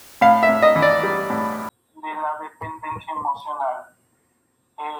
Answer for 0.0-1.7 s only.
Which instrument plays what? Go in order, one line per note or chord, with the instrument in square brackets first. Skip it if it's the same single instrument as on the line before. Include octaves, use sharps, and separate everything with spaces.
[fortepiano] A2 F5
E5
A2
D#5
E3
D5
G3
A2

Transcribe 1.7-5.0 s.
de la dependencia emocional.